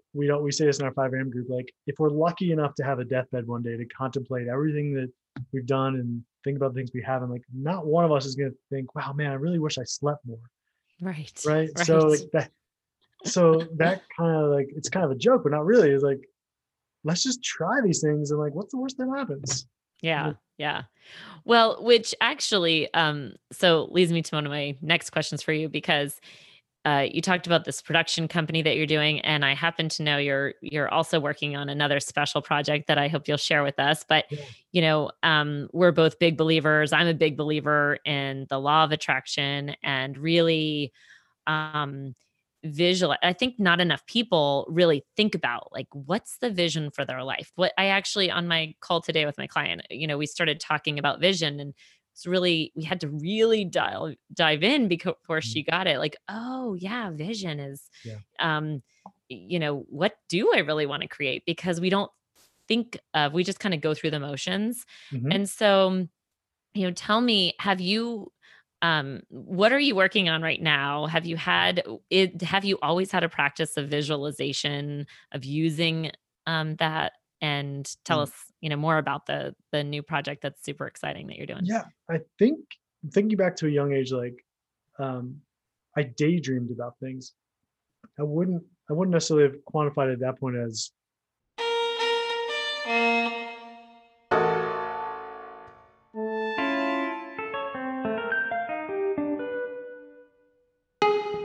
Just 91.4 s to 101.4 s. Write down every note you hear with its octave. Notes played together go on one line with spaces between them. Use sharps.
A#4
A#4
D5
A#3
A1 F#4 A4 A#4 D#5
A3 A5
C#4 E4 F4
A4
C#5
C4
A3
A#4
G6
F5
D#4
G4
D4
B4
G#4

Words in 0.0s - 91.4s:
we don't we say this in our 5 a.m. group, like if we're lucky enough to have a deathbed one day to contemplate everything that we've done and think about the things we haven't, like not one of us is gonna think, wow, man, I really wish I slept more. Right. Right. right. So like that so that kind of like it's kind of a joke, but not really. It's like, let's just try these things and like what's the worst that happens? Yeah. Yeah. Well, which actually um so leads me to one of my next questions for you because uh, you talked about this production company that you're doing, and I happen to know you're you're also working on another special project that I hope you'll share with us. But yeah. you know, um, we're both big believers. I'm a big believer in the law of attraction and really um, visual. I think not enough people really think about like what's the vision for their life. What I actually on my call today with my client, you know, we started talking about vision and it's really we had to really dial dive in before mm-hmm. she got it like oh yeah vision is yeah. um you know what do i really want to create because we don't think of we just kind of go through the motions mm-hmm. and so you know tell me have you um what are you working on right now? Have you had it have you always had a practice of visualization of using um that? And tell mm. us you know more about the the new project that's super exciting that you're doing. Yeah i think thinking back to a young age like um i daydreamed about things. I wouldn't i wouldn't necessarily have quantified at that point as